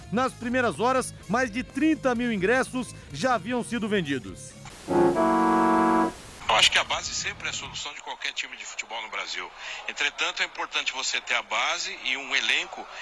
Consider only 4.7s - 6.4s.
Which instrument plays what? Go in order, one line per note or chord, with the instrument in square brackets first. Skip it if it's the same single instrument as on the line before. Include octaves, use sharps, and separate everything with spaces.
[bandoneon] F2 G#2 D#3 F3 F#3 C#4
F#3 A3 A#3 E4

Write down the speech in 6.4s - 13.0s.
Eu acho que a base sempre é a solução de qualquer time de futebol no Brasil. Entretanto, é importante você ter a base e um elenco